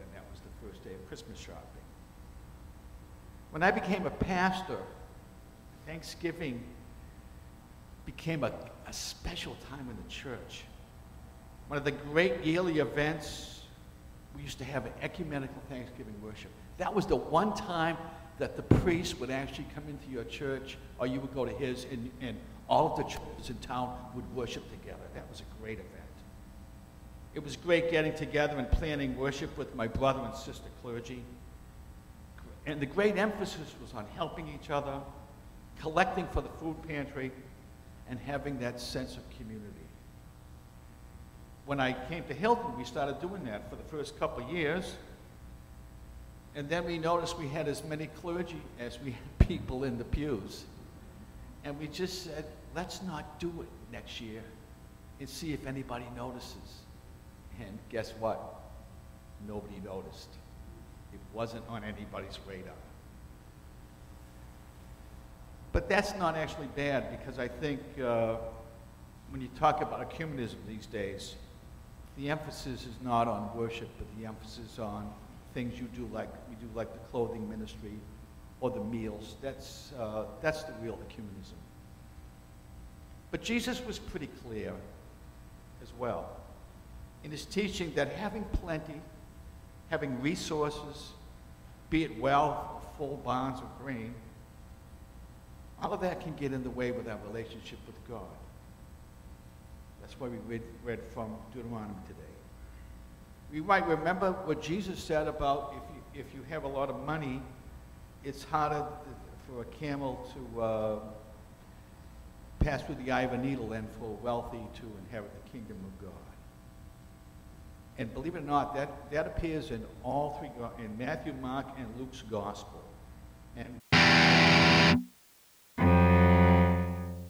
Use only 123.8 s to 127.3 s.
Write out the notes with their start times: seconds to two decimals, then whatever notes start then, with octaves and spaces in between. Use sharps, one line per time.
123.93 E2 G3
125.78 F2 F#3